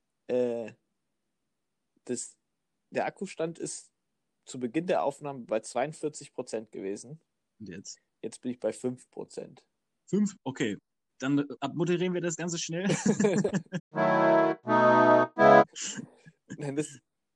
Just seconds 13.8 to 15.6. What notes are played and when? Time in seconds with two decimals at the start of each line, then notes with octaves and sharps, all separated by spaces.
13.94 D#3 F#3 A3 E4
14.66 B2 A3 D#4
15.38 C#3 G#3 B3 E4